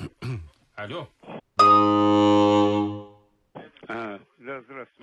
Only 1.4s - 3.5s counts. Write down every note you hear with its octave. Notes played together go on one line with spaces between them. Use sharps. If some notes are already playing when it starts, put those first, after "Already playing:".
G#2 D#6